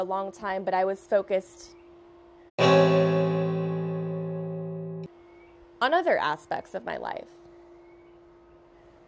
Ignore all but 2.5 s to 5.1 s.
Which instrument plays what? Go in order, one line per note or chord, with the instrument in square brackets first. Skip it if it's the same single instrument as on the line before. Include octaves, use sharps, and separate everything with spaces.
[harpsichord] A1 A2 G#3 A3 C4 C#4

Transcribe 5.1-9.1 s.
on other aspects of my life.